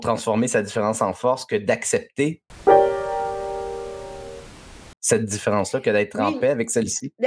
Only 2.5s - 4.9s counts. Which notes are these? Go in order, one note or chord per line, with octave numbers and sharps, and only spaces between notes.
G4 A#4 C#5 D5 G5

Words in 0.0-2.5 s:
transformer sa différence en force que d'accepter